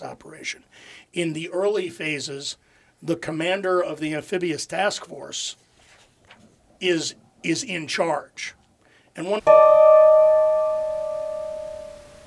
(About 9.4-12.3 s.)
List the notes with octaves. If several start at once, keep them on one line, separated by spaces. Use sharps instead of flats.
D5 D#5 A5